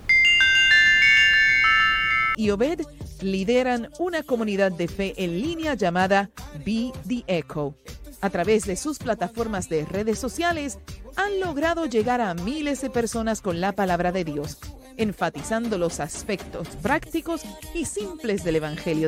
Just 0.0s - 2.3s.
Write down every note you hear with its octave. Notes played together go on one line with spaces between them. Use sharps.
C7
F7
G6
F7
A6
A6
C#7
F7
A6
C7
E6
E6
A6
C7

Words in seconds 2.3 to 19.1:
y Obed lideran una comunidad de fe en línea llamada Be the Echo. A través de sus plataformas de redes sociales, han logrado llegar a miles de personas con la palabra de Dios, enfatizando los aspectos prácticos y simples del Evangelio